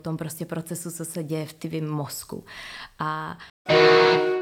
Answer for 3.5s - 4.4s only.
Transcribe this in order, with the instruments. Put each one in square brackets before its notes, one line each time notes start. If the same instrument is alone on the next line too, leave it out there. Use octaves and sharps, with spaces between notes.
[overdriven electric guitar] D#3 E3 [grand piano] D#4 A#4 [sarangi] F#4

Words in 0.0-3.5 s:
tom prostě procesu, co se děje v tvým mozku. A